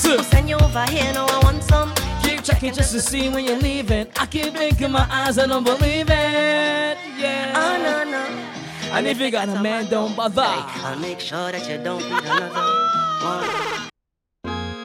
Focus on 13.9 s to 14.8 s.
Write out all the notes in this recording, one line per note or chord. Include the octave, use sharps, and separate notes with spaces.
F2 A#3 G#4 C5 G#6